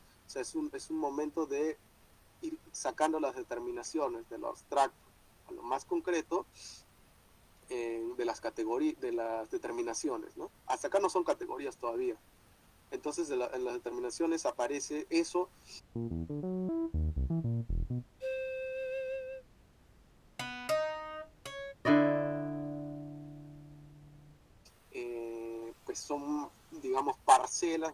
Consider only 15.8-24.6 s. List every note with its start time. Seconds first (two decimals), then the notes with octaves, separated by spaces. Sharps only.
15.95 A#2
16.11 E2
16.30 D3
16.43 F#3
16.69 E4
16.94 D#2
17.16 C2
17.30 E3
17.44 A#2
17.69 E1
17.90 B2
18.21 C5
20.39 B3
20.69 D#4
21.46 C#5
21.85 D3 E4 D5 D#5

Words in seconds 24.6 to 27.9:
eh, pues son, digamos, parcelas.